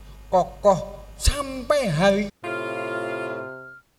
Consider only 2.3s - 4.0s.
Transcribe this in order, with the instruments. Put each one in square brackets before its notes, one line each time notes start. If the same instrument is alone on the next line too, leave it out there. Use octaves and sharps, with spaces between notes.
[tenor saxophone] A2 [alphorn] C3 [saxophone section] F4 [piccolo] F6